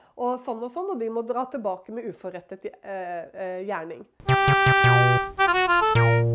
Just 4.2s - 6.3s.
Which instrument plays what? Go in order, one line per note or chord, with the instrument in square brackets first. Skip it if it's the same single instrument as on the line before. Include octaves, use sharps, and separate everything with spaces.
[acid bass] C3 [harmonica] G4
[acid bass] C#3
C3
B2
[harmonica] G4
F4
F#4
F4
A4
[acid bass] A#2 [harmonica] A#4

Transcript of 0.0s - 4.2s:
og sånn og sånn. Og de må dra tilbake med uforrettet eh, eh, gjerning.